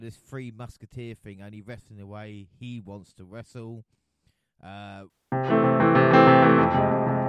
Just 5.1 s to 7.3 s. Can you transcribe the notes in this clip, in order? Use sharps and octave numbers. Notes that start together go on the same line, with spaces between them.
C3
E3 A3 C4
C3
E3 A3 C4
C3
E3 A3 C4
C3
E3 A3 C4
F2
C3 G#3
F2
C3 G#3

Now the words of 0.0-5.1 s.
this free musketeer thing, only wrestling the way he wants to wrestle. Uh,